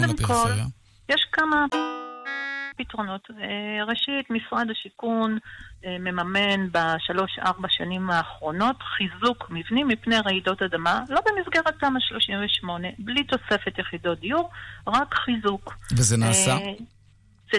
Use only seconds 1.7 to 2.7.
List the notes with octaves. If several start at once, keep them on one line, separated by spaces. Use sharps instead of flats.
B3 D#4 G5
C#4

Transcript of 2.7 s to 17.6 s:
פתרונות. אה, ראשית, משרד השיכון אה, מממן בשלוש-ארבע שנים האחרונות חיזוק מבנים מפני רעידות אדמה, לא במסגרת תמ"א 38, בלי תוספת יחידות דיור, רק חיזוק. וזה נעשה? זה